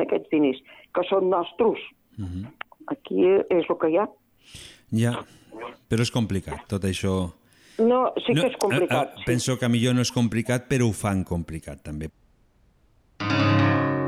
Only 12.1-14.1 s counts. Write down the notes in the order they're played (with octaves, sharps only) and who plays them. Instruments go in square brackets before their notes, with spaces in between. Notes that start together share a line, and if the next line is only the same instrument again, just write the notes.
[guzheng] G#2
C#3
G#2
F3
F#2